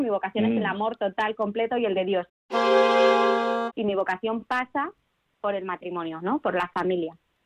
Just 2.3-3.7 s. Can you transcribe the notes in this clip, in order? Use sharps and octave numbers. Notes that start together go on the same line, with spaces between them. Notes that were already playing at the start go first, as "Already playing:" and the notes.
A#3 G4 G#4 C5